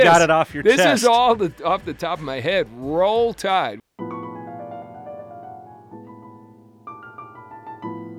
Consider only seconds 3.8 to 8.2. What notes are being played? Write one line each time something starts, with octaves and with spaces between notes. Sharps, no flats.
A2 F3 B3 B5
C#6
B5
G#5
F5
D5
F5
F5
F#5
D5
D5
F5
F#5
G#5
A2 G#3 B3 A5
B5
B5
D6
F6
D6
B5
A5
A5
A2 F3 B3 B5